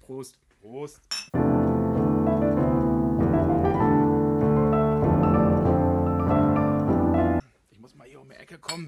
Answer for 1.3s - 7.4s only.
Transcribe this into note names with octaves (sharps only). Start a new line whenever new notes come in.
E2 C3 F3 A3 D4 D5
E2 D3 A3
E4 E5
D4 D5
D2 C3 E3 B3 C4 C5
F1 E2 D3
E4 E5
F4 F5
G4 G5
B5
E2 D3 A3 D4 A4 A5
D2 D3 A3
C5 C6
E5 E6
F1 E2 D3 F3 A3
E6
D5 D6
F2 D3 F3 A3 C4
E6
D6
G2 D3 A3 C4 E5 E6
D5 D6
F2 E3 G3 B3 D4
E5
F4 F5